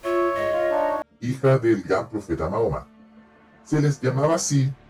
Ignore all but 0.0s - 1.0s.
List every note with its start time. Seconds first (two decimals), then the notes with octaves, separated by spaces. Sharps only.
0.04 F4 C#5 E5
0.35 G#2 D#5
0.52 F4
0.71 D4 D#4